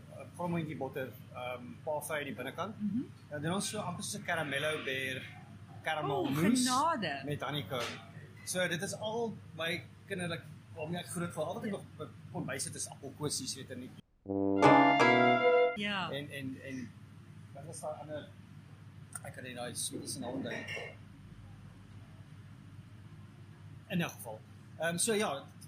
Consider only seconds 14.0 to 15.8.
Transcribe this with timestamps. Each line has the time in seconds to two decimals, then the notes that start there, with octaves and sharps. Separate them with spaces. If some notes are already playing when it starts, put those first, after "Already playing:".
14.27 G2
14.62 C#3 E3 G#3 D4 D#4 G#4 F5
15.00 B2 A#3 E4
15.41 B4